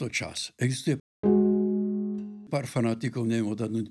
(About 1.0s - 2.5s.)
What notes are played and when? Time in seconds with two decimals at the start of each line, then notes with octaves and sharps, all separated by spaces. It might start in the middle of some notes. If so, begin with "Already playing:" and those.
1.23 G#3 F#4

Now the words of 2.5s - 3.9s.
pár fanatikov, neviem odhadnúť